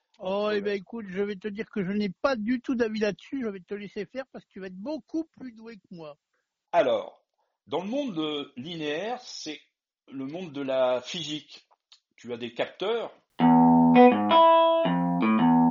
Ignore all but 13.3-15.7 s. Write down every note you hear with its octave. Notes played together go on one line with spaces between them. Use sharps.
E2
B3
G#2
E4
F2
A2
E2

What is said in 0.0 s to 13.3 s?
Oh, eh ben écoute, je vais te dire que je n'ai pas du tout d'avis là-dessus. Je vais te laisser faire parce que tu vas être beaucoup plus doué que moi. Alors, dans le monde linéaire, c'est le monde de la physique. Tu as des capteurs,